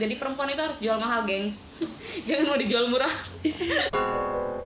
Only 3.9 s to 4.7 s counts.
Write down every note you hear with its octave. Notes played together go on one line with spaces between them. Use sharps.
B2 G#3 C4 G#4 C5
B4 D5
C5
B4 D5